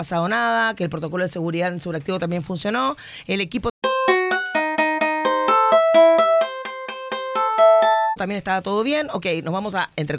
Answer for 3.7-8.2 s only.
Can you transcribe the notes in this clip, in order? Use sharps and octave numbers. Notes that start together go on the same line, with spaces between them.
C5
F#4
F#5
D#4
D#4
D#4
C5
A4
E5
E4
E5
C5
C5
C5
C5
A4
E5
A5